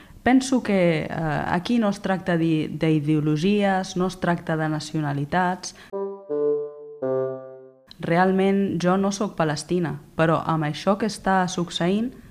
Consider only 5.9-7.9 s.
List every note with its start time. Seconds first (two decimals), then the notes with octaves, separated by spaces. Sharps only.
5.92 G3
6.30 D3
7.02 C3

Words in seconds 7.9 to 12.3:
Realment jo no sóc palestina, però amb això que està succeint